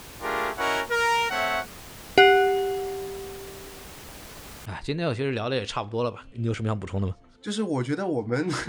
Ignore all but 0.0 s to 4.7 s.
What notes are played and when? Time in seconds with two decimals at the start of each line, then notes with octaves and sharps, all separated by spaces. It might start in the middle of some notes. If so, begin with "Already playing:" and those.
0.22 A3 D4 F4 G4 G#4 A#4
0.58 C#4 E4 F#4 A#4 D#5 F#5
0.90 A#4
1.31 A3 C4 C#5 E5 F#5
2.18 G4 F#5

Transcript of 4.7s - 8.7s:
哎，今天我其实聊的也差不多了吧？你有什么想补充的吗？就是我觉得我们